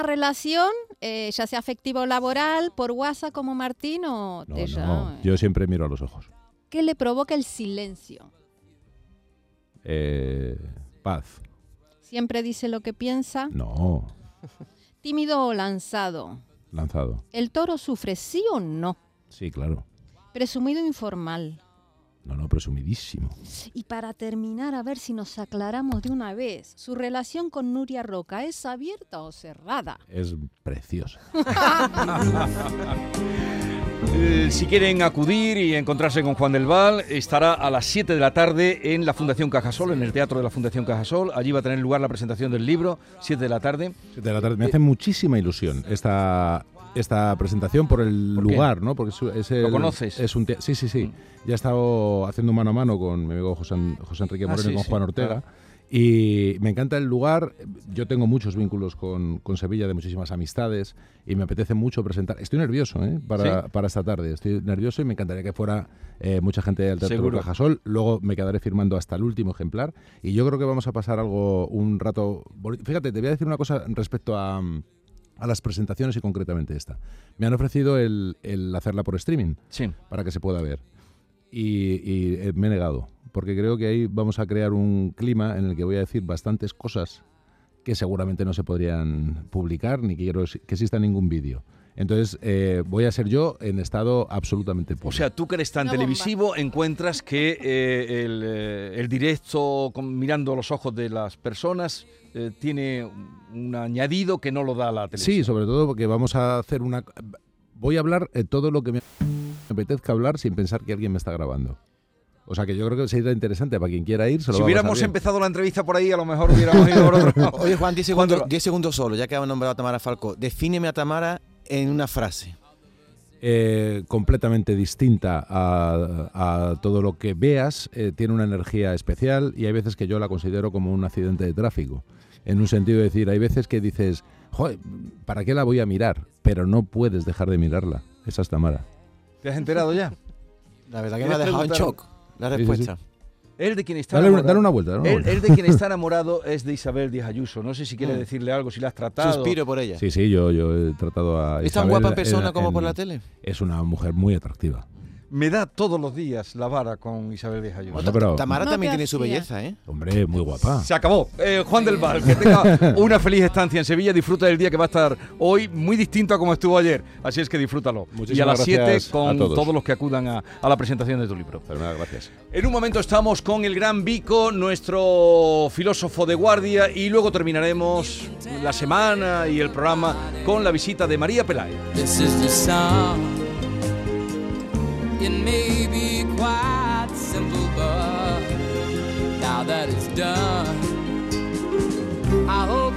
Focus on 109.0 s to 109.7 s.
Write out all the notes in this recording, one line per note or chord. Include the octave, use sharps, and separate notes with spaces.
D3